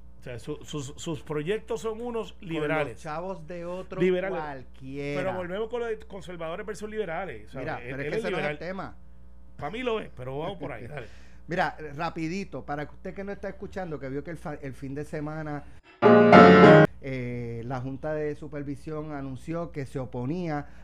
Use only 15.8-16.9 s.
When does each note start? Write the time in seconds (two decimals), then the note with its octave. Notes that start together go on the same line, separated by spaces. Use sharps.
16.02 A#2 F3 G#3
16.32 F#2 D3 F3 A3 F5
16.63 D#3 G#3